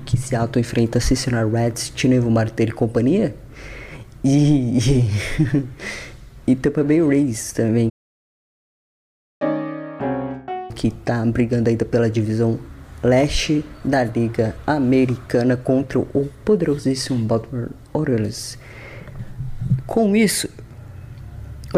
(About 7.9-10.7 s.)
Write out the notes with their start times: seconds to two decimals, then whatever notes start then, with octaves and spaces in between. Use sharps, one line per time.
9.41 D#3 C#4 D5 D#5
9.99 C2 C#3 C4 C#4 F#4
10.48 F#4